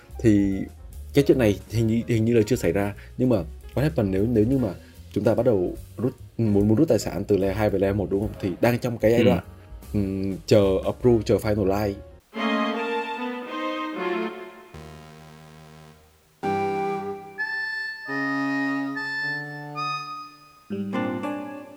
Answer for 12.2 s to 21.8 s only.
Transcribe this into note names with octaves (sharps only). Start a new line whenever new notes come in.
A3 A#3 C#4 D#5 C6
A#4 A5
B3
D#4 C5
F#3 A3 F4
D#2
G2 E3 G4 G5
A5
C#3 D#5
A5
D3
D#6
G#2 G3
A#2 C4 D4
D4 C#5 D5 G#5